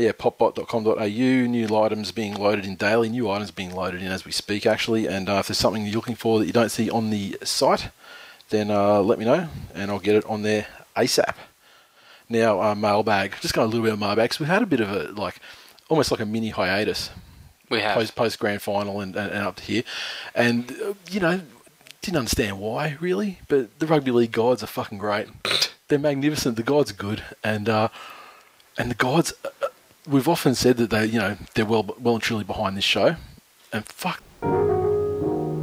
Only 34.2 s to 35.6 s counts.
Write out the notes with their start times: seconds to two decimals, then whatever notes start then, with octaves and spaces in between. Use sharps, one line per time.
34.42 G#1 F#2 F#3 A#4
34.52 F#4
34.55 G#4
34.69 F#4
34.81 G#4
35.21 D#2 D#3 F#3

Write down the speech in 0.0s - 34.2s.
yeah, popbot.com.au. New items being loaded in daily. New items being loaded in as we speak, actually. And uh, if there's something you're looking for that you don't see on the site, then uh, let me know, and I'll get it on there ASAP. Now, uh, mailbag. Just got a little bit of mailbag. 'cause we've had a bit of a like, almost like a mini hiatus We have. post post grand final and, and, and up to here, and uh, you know, didn't understand why really. But the rugby league gods are fucking great. They're magnificent. The gods are good, and uh, and the gods. Uh, uh, we've often said that they, you know, they're well well and truly behind this show, and fuck,